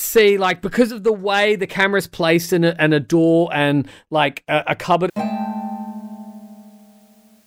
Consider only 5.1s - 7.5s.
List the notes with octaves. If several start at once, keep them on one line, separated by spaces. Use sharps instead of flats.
G#3 A3 E5 G5 A5